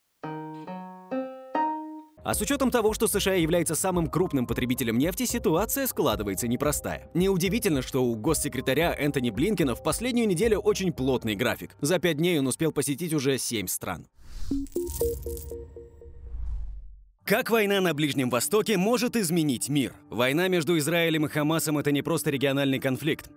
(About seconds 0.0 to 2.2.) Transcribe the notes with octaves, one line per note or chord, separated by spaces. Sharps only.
D#3
F#3
C4
D#4 A#5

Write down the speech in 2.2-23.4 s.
А с учетом того, что США является самым крупным потребителем нефти, ситуация складывается непростая. Неудивительно, что у госсекретаря секретаря Энтони Блинкина в последнюю неделю очень плотный график. За пять дней он успел посетить уже семь стран. Как война на Ближнем Востоке может изменить мир? Война между Израилем и Хамасом– это не просто региональный конфликт.